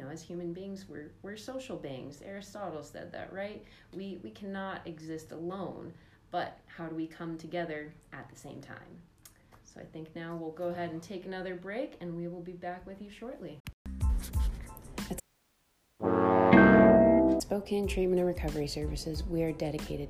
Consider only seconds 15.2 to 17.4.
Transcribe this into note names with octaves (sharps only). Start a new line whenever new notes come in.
F#2 A2
C2 A#3 B3 D#4 E5 G6